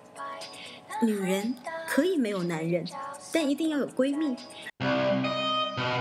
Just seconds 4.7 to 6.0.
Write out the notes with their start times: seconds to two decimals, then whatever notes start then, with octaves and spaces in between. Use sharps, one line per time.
4.81 C2
5.24 D#5
5.77 B2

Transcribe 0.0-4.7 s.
女人可以没有男人，但一定要有闺蜜；